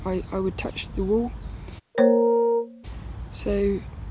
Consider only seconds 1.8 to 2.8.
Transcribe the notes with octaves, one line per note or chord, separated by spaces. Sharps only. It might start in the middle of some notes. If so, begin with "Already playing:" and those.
A#3 A#4 C5 C#5